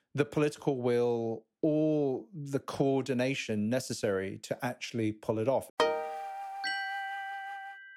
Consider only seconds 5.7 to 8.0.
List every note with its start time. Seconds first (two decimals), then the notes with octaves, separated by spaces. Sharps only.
5.80 A#4 D#5 G5
6.64 G6 B6 F#7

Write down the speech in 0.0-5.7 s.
the political will or the coordination necessary to actually pull it off.